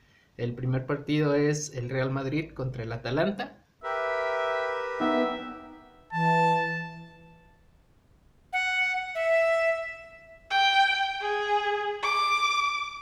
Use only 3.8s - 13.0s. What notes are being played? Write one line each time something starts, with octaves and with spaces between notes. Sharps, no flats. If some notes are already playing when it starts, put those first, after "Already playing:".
G4 A#4 B4 E5
B3 D#4 E5
E3 A5
F#5
E5
G5
G#4
D6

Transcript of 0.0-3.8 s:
El primer partido es el Real Madrid contra el Atalanta